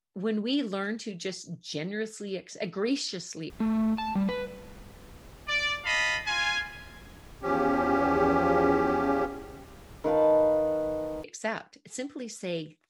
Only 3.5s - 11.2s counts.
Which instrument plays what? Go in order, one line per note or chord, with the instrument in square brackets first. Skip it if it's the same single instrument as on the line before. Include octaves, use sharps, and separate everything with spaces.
[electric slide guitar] A3
A5
G3
B4
[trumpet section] D5
D#5 F5 A5 B5
F4 G#5
[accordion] E2 F3 C#4 G4
[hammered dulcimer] D#3 B4 F5 A5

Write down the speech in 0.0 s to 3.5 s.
when we learn to just generously ex- graciously